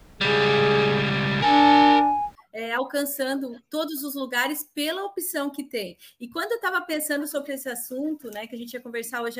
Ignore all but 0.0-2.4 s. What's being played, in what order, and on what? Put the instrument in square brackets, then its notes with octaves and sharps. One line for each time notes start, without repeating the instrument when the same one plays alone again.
[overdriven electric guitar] C#2 G3 [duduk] G#4
[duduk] D4 [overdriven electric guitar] A#4 A5 [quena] G#5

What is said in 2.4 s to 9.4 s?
é, alcançando todos os lugares pela opção que tem. E quando eu estava pensando sobre esse assunto, né, que a gente ia conversar hoje